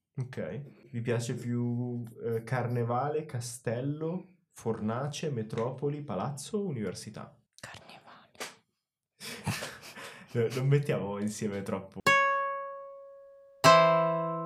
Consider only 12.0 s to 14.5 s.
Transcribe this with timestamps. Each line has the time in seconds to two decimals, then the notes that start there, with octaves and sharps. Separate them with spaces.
12.07 C#5
13.64 E3 E4 C5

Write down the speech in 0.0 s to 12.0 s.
Ok. Vi piace più eh, carnevale, castello, fornace, metropoli, palazzo o università? Carnevale. Non mettiamo insieme troppo...